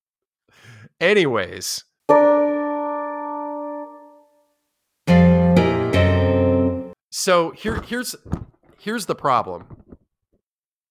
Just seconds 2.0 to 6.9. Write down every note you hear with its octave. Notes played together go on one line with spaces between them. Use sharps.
D4 A#4 D5
F2 F3 G3 D5 F5
A#2 E4 G4 A#4 D#5 G#5
F#2 C3 C4 A4 D#5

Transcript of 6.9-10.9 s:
so here here's here's the problem.